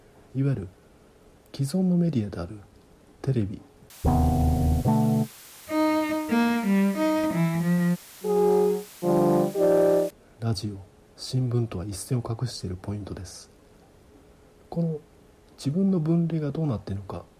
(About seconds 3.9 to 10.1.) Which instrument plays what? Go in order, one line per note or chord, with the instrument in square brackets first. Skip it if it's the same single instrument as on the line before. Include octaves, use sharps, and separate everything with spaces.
[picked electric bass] D1 D#2 C3 B3
B2 D3 F#3 A3
[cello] D#4
A#3
G3
D#4
E3
F3
[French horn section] F#3 G#4
D3 F3 G3
F3 D#4 G4 D5